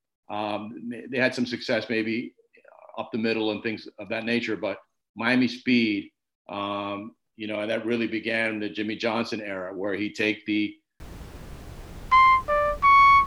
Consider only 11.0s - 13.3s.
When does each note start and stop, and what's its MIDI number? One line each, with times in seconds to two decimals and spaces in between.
12.12 12.37 84
12.48 12.73 74
12.83 13.22 85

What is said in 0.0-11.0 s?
Um, they had some success maybe up the middle and things of that nature, but Miami speed, um, you know, and that really began the Jimmy Johnson era, where he take the